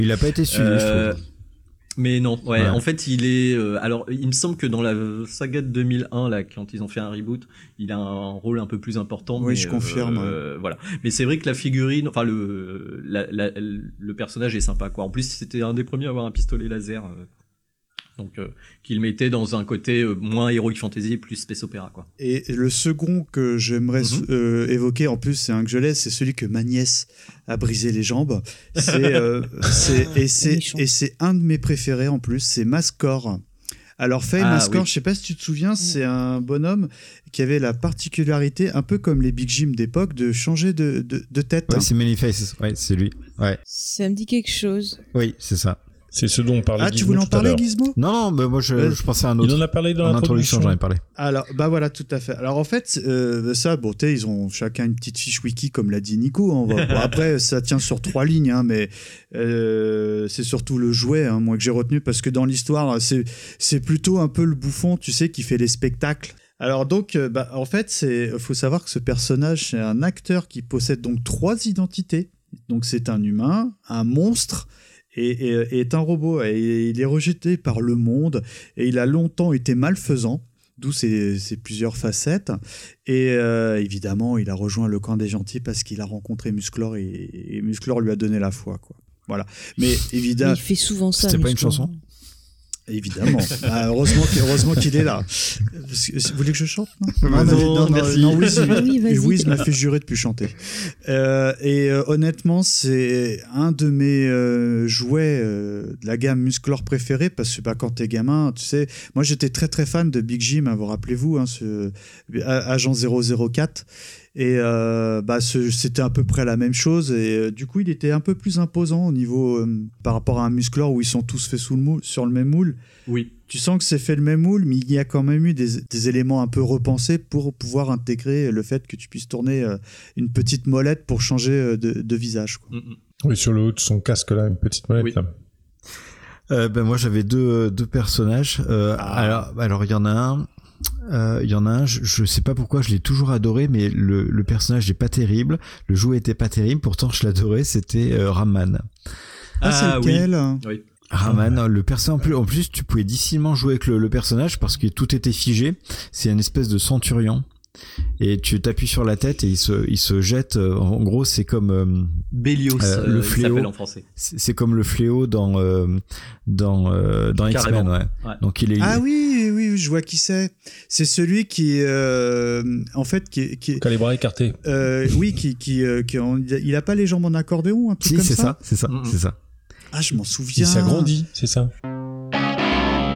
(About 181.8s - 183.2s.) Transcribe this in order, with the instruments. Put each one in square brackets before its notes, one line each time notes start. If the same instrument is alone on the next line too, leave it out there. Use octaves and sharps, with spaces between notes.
[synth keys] C3
[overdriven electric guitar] C#2 [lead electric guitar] C#5 G#5
[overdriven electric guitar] C#2 C#3 [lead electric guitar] D#4 F#4 [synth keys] E5
[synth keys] B1 G3 A5